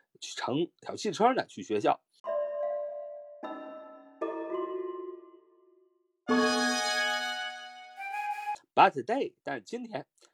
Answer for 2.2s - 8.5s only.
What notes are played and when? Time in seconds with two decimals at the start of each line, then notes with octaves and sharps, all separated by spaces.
2.24 D5 E5 B5 C6
2.60 D5 F5
3.43 C#4 D#4 D#5 B5 E6
4.21 E4 G4 A4 D#5 A#5 D6
4.50 F4 F#4 C6
6.29 B3 A4 D#5 F#5 G#5 C#6
7.97 G5
8.11 G#5
8.31 G#5